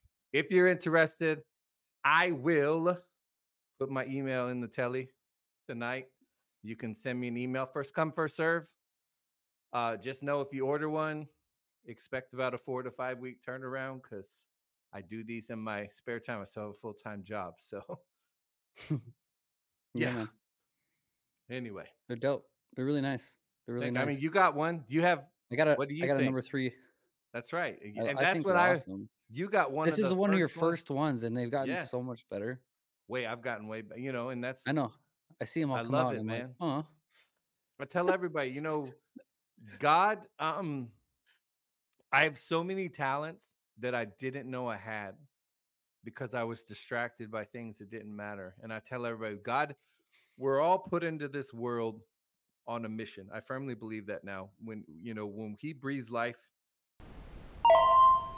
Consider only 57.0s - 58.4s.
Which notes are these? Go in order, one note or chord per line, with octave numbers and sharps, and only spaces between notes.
A#5
E5
C6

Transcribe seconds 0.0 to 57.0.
if you're interested, I will put my email in the telly tonight. You can send me an email. First come, first serve. Uh, just know if you order one, expect about a four to five week turnaround because I do these in my spare time. I still have a full time job. So, Yeah, Yeah. anyway, They're dope. They're really nice. They're really nice. I mean, you got one. You have. I got a, what do you I got a number three. That's right. And I that's think what they're I. You got one. This is one of your first ones. first ones, and they've gotten Yeah. so much better. Wait, I've gotten way. You know, and that's. I know. I see them all I come love out. it, man. Like, oh, I tell everybody, you know, God, um, I have so many talents that I didn't know I had because I was distracted by things that didn't matter. And I tell everybody, God, we're all put into this world on a mission. I firmly believe that now. When you know, when He breathes life